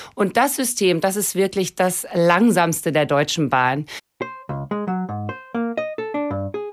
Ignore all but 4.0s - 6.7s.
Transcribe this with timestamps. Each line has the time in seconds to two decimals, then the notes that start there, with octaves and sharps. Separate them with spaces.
4.22 C5
4.49 C#2
4.71 G#3
4.88 F#3
5.09 G#2
5.29 C5
5.55 A#3
5.77 D#5
5.98 A4
6.14 D4
6.31 G2
6.54 G#4